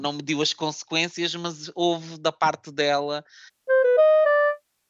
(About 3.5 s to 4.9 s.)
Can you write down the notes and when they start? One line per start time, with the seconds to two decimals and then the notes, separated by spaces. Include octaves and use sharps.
3.69 C5
3.84 B4
3.98 D#5
4.26 D5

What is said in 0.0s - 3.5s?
não mediu as consequências, mas houve da parte dela,